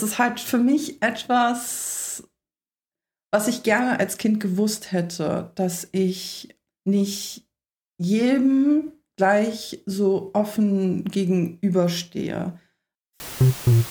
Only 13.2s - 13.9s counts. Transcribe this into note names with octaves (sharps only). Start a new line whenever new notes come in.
C3
B2
A#2